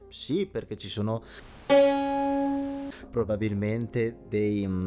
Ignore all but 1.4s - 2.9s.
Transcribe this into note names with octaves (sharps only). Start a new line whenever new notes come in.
C#4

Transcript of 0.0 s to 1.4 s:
Sì, perché ci sono